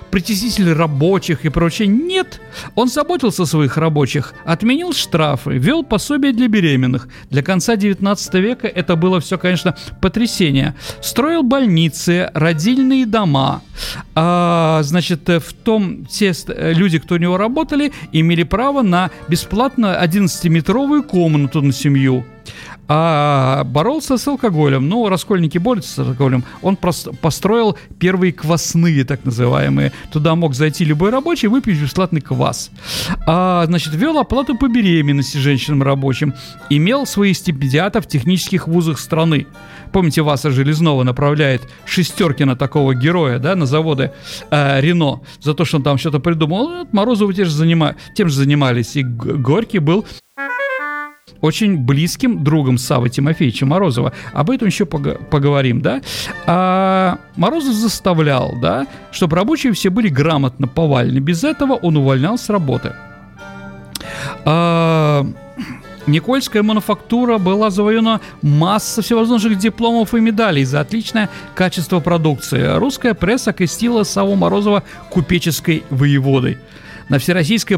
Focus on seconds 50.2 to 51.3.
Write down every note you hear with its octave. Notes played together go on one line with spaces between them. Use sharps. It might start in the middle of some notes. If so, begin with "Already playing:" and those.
C#4
B4
C#5
C5
D4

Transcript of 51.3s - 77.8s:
очень близким другом Савы Тимофеевича Морозова. Морозова. Об этом еще поговорим, да. А Морозов заставлял, да, чтобы рабочие все были грамотно повалены. Без этого он увольнял с работы. А, Никольская мануфактура была завоевана масса всевозможных дипломов и медалей за отличное качество продукции. Русская пресса крестила Саву Морозова купеческой воеводой. На Всероссийской